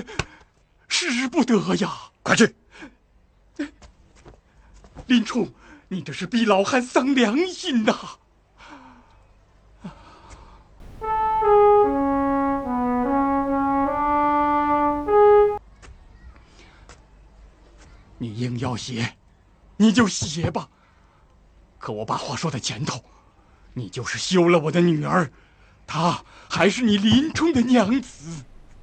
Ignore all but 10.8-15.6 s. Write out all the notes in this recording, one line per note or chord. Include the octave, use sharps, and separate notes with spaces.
A4
G#4
C#4
B3
C#4
C#4
D4
G#4